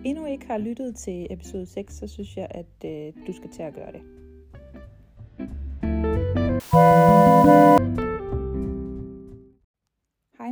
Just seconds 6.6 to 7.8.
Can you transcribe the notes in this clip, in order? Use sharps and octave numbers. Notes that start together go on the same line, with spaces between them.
E3 B4 D5 F5 B5
F3
G#3
C4
D4 B4 D5 F5 B5